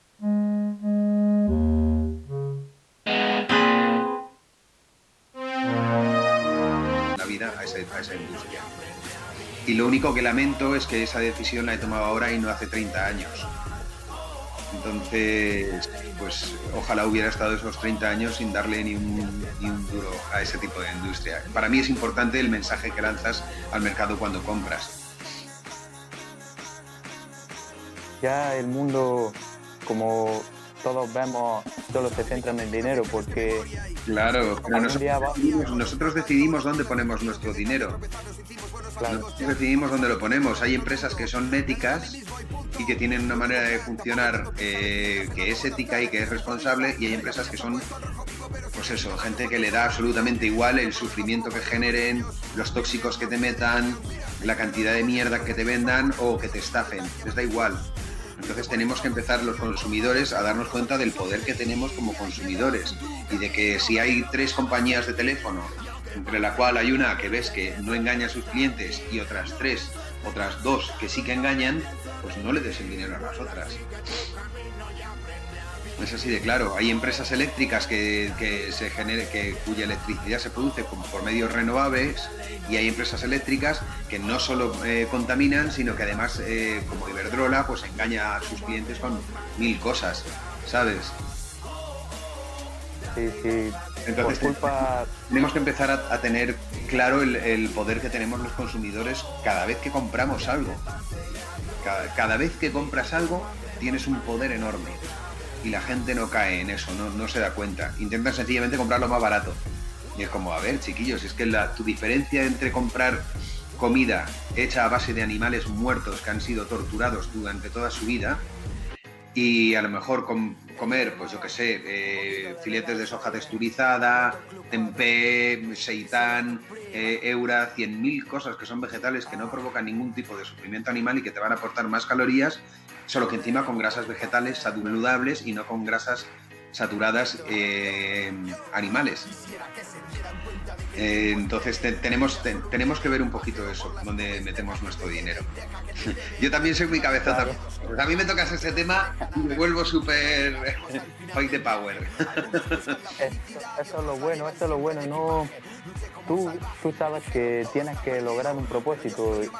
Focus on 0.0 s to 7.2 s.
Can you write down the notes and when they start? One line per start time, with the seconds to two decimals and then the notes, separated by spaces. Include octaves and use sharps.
0.22 G#3
0.81 G#3
1.48 D#2
2.26 C#3
3.07 G#3 B3
3.49 A#2 C4 G#4 B4
5.34 C4
5.62 A#2
5.97 D#5
6.40 D#2
6.77 C4